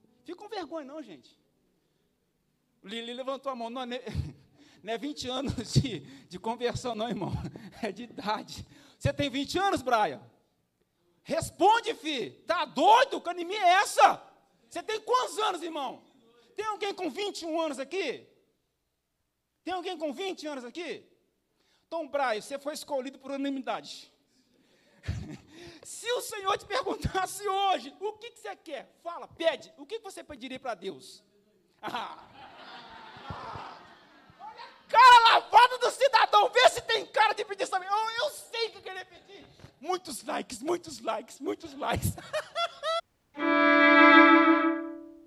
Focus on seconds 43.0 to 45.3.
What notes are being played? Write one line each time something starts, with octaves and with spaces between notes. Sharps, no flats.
D4 E4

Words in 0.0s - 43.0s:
Fica com vergonha, não, gente. Lili levantou a mão. Não, não é 20 anos de, de conversão, não, irmão. É de idade. Você tem 20 anos, Brian? Responde, filho. Tá doido? Que anemia é essa? Você tem quantos anos, irmão? Tem alguém com 21 anos aqui? Tem alguém com 20 anos aqui? Tom Brian, você foi escolhido por unanimidade. Se o Senhor te perguntasse hoje, o que, que você quer? Fala, pede. O que, que você pediria para Deus? Ah. Olha a cara lavada do cidadão. Vê se tem cara de pedir também. Eu sei que querer pedir. Muitos likes, muitos likes, muitos likes.